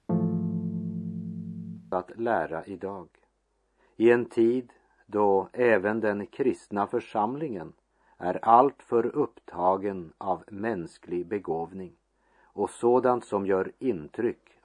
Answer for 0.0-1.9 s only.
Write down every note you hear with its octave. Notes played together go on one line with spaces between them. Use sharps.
G#2 E3 F3 A3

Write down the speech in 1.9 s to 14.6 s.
att lära idag. I en tid då även den kristna församlingen är alltför upptagen av mänsklig begåvning och sådant som gör intryck